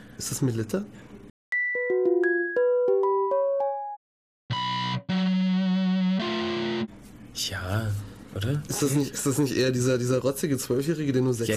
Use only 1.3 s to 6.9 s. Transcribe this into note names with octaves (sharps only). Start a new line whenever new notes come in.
B6
B4
F#4
F4
G#6
B4
G4
B5
C#5
G#5
B1 B5
F#3
A3 F4